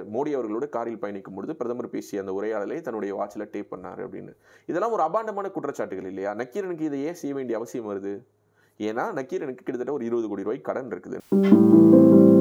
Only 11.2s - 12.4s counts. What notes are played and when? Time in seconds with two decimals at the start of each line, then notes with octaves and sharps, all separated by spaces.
11.32 G3
11.52 A2
11.72 E3
11.93 C4
12.12 G3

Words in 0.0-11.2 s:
மோடி அவர்களோட காரில் பயணிக்கும் பொழுது பிரதமர் பேசிய அந்த உரையாடலை தன்னுடைய வாட்சில் டேப் பண்ணார் அப்படின்னு. இதெல்லாம் ஒரு அபாண்டமான குற்றச்சாட்டுகள் இல்லையா? நக்கீரனுக்கு இதை ஏன் செய்ய வேண்டிய அவசியம் வருது? ஏன்னா நக்கீரனுக்கு கிட்டத்தட்ட ஒரு இருபது கோடி ரூபாய் கடன் இருக்குது.